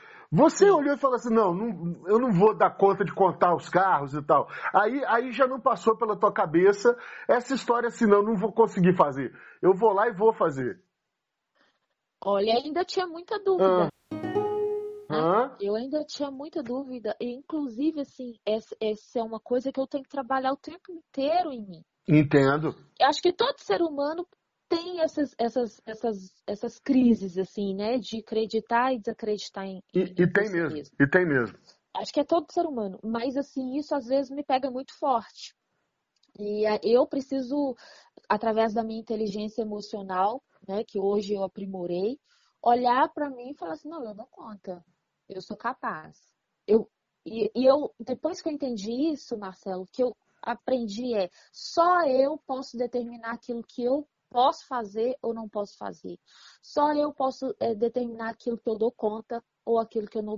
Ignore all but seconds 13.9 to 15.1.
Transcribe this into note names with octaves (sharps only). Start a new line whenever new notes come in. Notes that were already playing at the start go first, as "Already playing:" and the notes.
D#4
F#4
G#4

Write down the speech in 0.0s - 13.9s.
Você Sim. olhou e falou assim: não, não, eu não vou dar conta de contar os carros e tal. Aí, aí já não passou pela tua cabeça essa história assim: não, não vou conseguir fazer. Eu vou lá e vou fazer. Olha, ainda tinha muita dúvida, uhum.